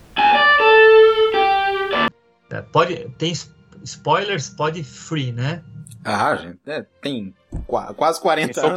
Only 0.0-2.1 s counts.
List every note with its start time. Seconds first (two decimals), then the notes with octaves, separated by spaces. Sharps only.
0.18 E2 G#5
0.35 D5
0.60 A4
1.34 G4
1.93 D#2 D5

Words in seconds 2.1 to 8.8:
é, pode tem spoilers, pode free, né? Ah, gente, é, tem qua- quase 40 Só anos.